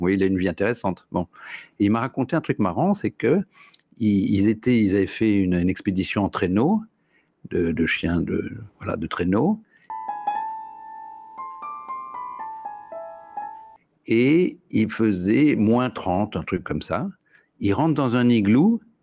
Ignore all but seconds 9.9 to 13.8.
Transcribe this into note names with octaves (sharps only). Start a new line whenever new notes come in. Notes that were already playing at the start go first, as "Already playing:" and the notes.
Already playing: A5 B5
G#5
G#5
A5
C6
D6
C6
B5
A5
G#5
E5
G#5
A5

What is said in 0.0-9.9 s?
Oui, il a une vie intéressante. Bon. Et il m'a raconté un truc marrant, c'est que ils, étaient, ils avaient fait une, une expédition en traîneau, de, de chiens de, voilà, de traîneau,